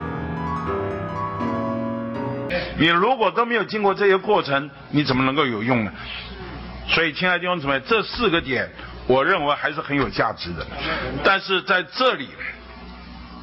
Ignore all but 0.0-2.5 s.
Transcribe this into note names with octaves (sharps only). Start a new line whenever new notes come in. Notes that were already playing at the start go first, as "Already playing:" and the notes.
Already playing: E1 D#2 C#3 E3 A#3 D#6
B5
C#6
D#6
G#1 G2 E3 G3 E6
D#6
B5
C#6
A#2 A#3 C#4 E4 B5
C#6
B5
B1 B2 G#3 C#4 A#5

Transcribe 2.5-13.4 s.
你如果都没有经过这些过程，你怎么能够有用呢？所以，亲爱的弟兄姊妹，这四个点，我认为还是很有价值的。但是在这里，